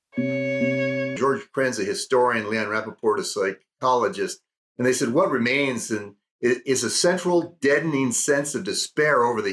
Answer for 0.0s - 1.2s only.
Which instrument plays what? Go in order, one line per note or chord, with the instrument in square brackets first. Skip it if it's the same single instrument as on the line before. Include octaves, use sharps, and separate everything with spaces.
[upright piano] C3 [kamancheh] C#5
[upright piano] C3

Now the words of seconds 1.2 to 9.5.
George Kren's a historian. Leon Rappoport like psychologist, and they said what remains and is a central deadening sense of despair over the